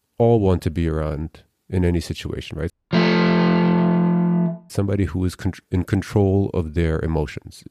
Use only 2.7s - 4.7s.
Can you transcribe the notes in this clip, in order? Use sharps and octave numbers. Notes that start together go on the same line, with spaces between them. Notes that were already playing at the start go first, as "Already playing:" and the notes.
F3 A3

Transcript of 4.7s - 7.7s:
Somebody who is con- in control of their emotions.